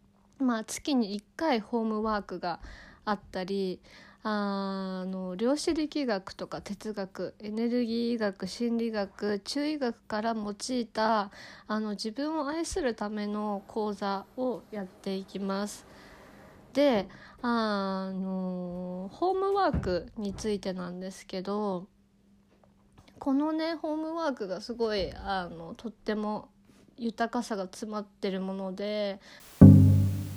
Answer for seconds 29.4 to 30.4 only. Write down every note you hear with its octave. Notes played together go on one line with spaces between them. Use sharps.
G2 D3 G3 C4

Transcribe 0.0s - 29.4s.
まあ、月に1回ホームワークが あったりあの量子力学とか哲学エネルギー学心理学中医学から用いたあの自分を愛するための講座をやっていきます。であのホームワークについてなんですけどこのねホームワークがすごいあのとっても豊かさが詰まってるもので